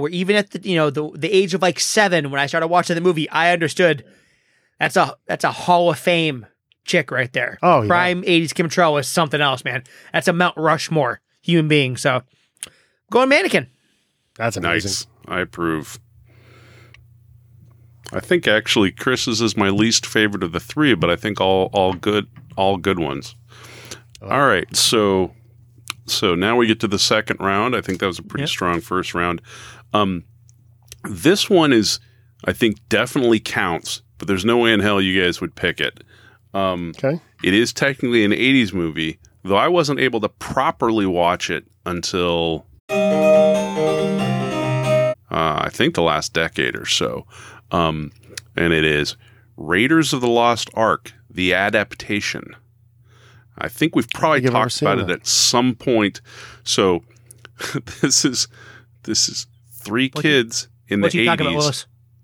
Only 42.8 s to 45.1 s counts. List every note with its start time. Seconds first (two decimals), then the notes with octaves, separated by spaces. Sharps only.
42.89 G3 D#5
43.11 D#3
43.22 D#5
43.33 G3
43.54 D4 C5
43.76 D#3
43.87 G4
43.98 G3
44.19 C3 F4
44.40 C3
44.51 D#4
44.62 C3
44.83 C4 D#4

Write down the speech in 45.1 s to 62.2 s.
uh, I think the last decade or so. Um, and it is Raiders of the Lost Ark, the adaptation. I think we've probably think talked seen about it at some point. So this is this is three What you- kids in What the 80s.